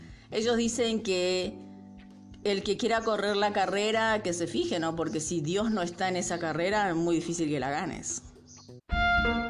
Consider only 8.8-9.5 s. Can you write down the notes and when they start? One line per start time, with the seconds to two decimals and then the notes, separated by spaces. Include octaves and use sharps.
8.91 A3 F5
9.17 A3
9.25 A#3